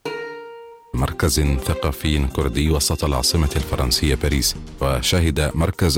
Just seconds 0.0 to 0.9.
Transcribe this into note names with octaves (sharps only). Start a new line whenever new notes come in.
A#4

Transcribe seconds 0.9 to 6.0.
مركز ثقافي كردي وسط العاصمة الفرنسية باريس. وشهد مركز